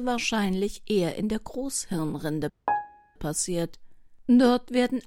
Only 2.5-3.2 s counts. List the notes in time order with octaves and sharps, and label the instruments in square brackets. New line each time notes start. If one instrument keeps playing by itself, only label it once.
[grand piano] G#5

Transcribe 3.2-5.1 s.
passiert. Dort werden